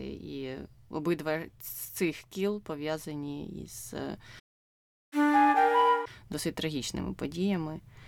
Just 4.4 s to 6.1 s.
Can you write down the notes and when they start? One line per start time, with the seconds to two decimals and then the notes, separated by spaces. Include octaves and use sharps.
5.14 D4
5.33 G#5
5.56 A#4 G5
5.73 B5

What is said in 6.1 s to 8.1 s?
досить трагічними подіями,